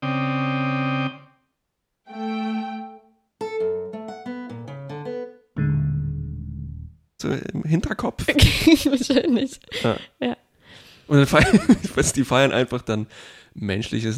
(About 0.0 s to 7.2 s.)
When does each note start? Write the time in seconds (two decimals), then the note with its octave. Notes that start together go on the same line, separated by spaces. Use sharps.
0.02 C#3 C4 D5 G5 D#6
2.10 A3 G5
3.41 A4
3.60 F#2
3.93 A3
4.08 F#5
4.26 B3
4.50 A#2
4.68 C#3
4.89 D3
5.05 B3
5.56 D#1 A2 D3 G#3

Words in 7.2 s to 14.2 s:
so im Hinterkopf. Wahrscheinlich. Ja. ja. Und dann feiern, die feiern einfach dann menschliches